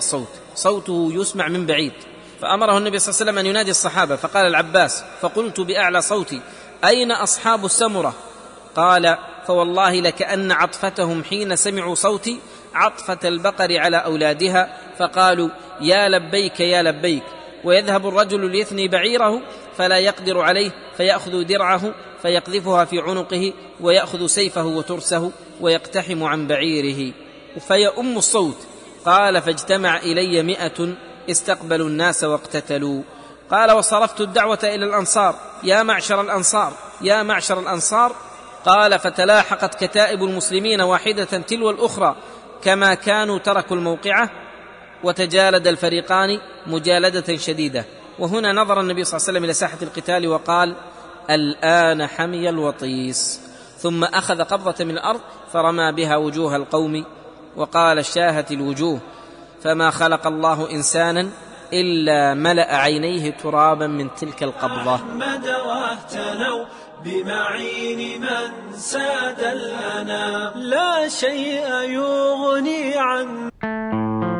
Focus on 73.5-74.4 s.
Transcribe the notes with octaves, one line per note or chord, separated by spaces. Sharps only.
A3
A2
F3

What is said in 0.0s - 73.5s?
الصوت. صوته يسمع من بعيد. فأمره النبي صلى الله عليه وسلم أن ينادي الصحابة. فقال العباس فقلت بأعلى صوتي أين أصحاب السمرة؟ قال فوالله لكأن عطفتهم حين سمعوا صوتي عطفة البقر على أولادها فقالوا يا لبيك يا لبيك. ويذهب الرجل ليثني بعيره فلا يقدر عليه فيأخذ درعه فيقذفها في عنقه ويأخذ سيفه وترسه ويقتحم عن بعيره. فيؤم الصوت. قال فاجتمع إلي مائه استقبلوا الناس واقتتلوا. قال وصرفت الدعوة إلى الأنصار. يا معشر الأنصار يا معشر الأنصار. قال فتلاحقت كتائب المسلمين واحدة تلو الأخرى. كما كانوا تركوا الموقعة وتجالد الفريقان مجالدة شديدة. وهنا نظر النبي صلى الله عليه وسلم إلى ساحة القتال وقال الآن حمي الوطيس. ثم أخذ قبضة من الأرض فرمى بها وجوه القوم وقال شاهت الوجوه فما خلق الله إنسانا إلا ملأ عينيه ترابا من تلك القبضة. بمعين من ساد الأنا لا شيء يغني عن